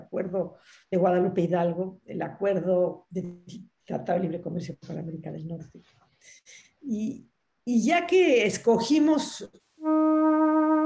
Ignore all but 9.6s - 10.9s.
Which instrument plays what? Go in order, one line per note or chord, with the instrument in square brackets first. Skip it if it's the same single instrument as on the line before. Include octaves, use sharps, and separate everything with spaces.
[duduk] D#4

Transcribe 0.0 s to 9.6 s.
acuerdo de Guadalupe Hidalgo, el acuerdo de Tratado de Libre Comercio para América del Norte. Y, y ya que escogimos